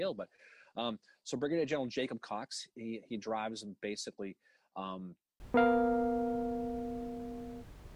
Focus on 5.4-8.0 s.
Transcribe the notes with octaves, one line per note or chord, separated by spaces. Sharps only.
B3 A#4 F5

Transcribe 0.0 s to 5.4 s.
killed. But um, so Brigadier General Jacob Cox, he, he drives and basically, um,